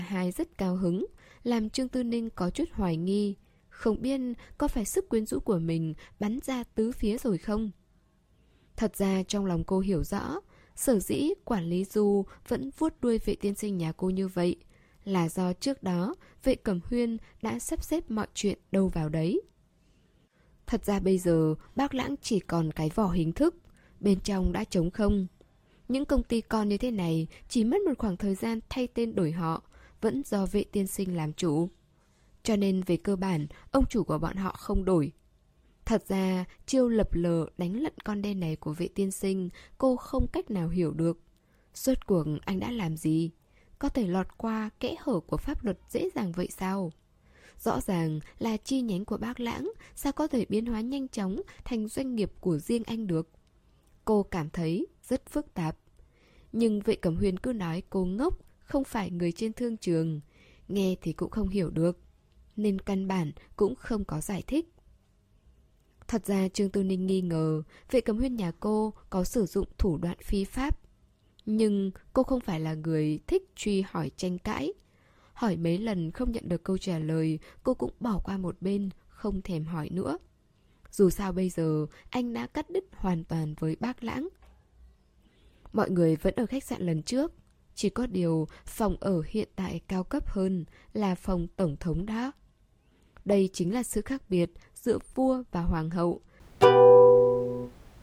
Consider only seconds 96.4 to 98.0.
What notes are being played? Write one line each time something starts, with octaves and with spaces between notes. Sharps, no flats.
B2 G4 B4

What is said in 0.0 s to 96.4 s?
hai rất cao hứng, làm Trương Tư Ninh có chút hoài nghi. Không biết có phải sức quyến rũ của mình bắn ra tứ phía rồi không? Thật ra trong lòng cô hiểu rõ, sở dĩ quản lý Du vẫn vuốt đuôi vệ tiên sinh nhà cô như vậy là do trước đó vệ cẩm huyên đã sắp xếp mọi chuyện đâu vào đấy. Thật ra bây giờ bác lãng chỉ còn cái vỏ hình thức, bên trong đã trống không. Những công ty con như thế này chỉ mất một khoảng thời gian thay tên đổi họ, vẫn do vệ tiên sinh làm chủ. Cho nên về cơ bản, ông chủ của bọn họ không đổi. Thật ra, chiêu lập lờ đánh lận con đen này của vệ tiên sinh, cô không cách nào hiểu được. Suốt cuộc anh đã làm gì? Có thể lọt qua kẽ hở của pháp luật dễ dàng vậy sao? Rõ ràng là chi nhánh của bác lãng, sao có thể biến hóa nhanh chóng thành doanh nghiệp của riêng anh được? Cô cảm thấy rất phức tạp. Nhưng vệ cẩm huyền cứ nói cô ngốc, không phải người trên thương trường. Nghe thì cũng không hiểu được. Nên căn bản cũng không có giải thích. Thật ra Trương Tư Ninh nghi ngờ vệ cẩm huyên nhà cô có sử dụng thủ đoạn phi pháp. Nhưng cô không phải là người thích truy hỏi tranh cãi. Hỏi mấy lần không nhận được câu trả lời, cô cũng bỏ qua một bên, không thèm hỏi nữa. Dù sao bây giờ, anh đã cắt đứt hoàn toàn với bác lãng. Mọi người vẫn ở khách sạn lần trước. Chỉ có điều phòng ở hiện tại cao cấp hơn là phòng tổng thống đó. Đây chính là sự khác biệt giữa vua và hoàng hậu.